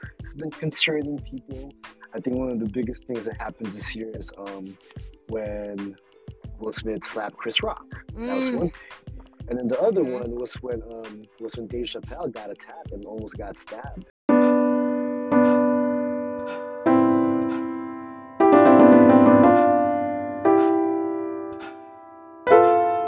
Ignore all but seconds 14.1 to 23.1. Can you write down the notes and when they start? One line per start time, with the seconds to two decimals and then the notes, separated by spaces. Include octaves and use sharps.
14.29 B3 D4
15.32 B3 D4
16.86 C4 E4
18.40 E4 G4
18.52 D4 F4
18.65 C4 E4
18.79 B3 D4
18.92 B3
19.09 C4
19.26 B3 D4
19.43 D4 F4
20.45 E4 G4
22.47 B4
22.50 F4 A4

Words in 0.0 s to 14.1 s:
it's been concerning people. I think one of the biggest things that happened this year is um, when Will Smith slapped Chris Rock. Mm. That was mm. one thing. And then the other mm-hmm. one was when um, was when Dave Chappelle got attacked and almost got stabbed